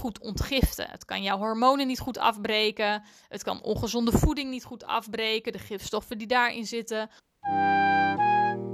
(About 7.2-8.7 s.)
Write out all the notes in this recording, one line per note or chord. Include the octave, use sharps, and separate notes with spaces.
G2 E3 G3 G5
A#2 G3 G#5